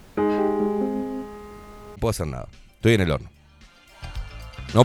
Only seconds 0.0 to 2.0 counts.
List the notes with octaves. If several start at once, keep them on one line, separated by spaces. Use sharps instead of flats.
G#3 D#4
G4
G#3
C4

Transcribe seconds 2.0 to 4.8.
puedo hacer nada. Estoy en el horno. No